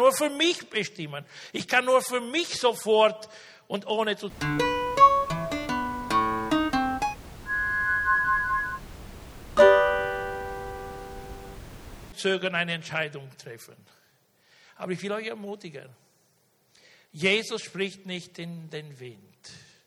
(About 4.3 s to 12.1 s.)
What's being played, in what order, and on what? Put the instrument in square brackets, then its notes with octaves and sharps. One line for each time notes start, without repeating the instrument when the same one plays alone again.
[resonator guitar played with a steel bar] D3
B4
C#5
E3
D4
B3
A2
D#4
C4
G#5
[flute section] C6 F#6 G#6
[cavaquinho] G4 B4 D5 D#6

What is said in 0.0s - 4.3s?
nur für mich bestimmen. Ich kann nur für mich sofort und ohne zu